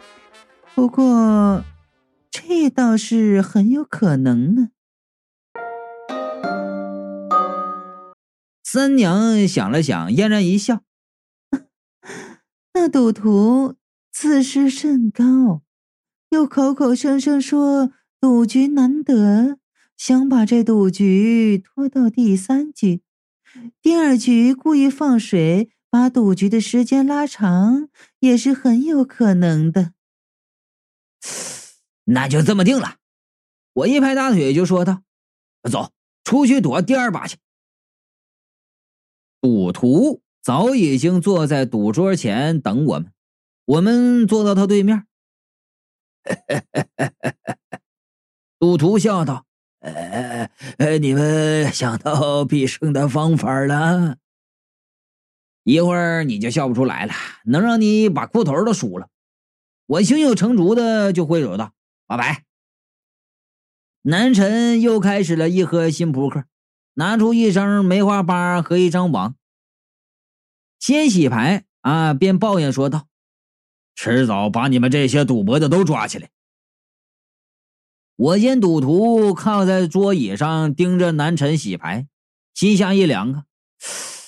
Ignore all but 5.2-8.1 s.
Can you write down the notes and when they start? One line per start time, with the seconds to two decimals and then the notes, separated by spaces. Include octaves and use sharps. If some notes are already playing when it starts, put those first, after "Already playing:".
5.56 A#4 F5
6.09 C4 D#5
6.43 G3 D4 D5 F5
7.31 F#3 C#5 D#6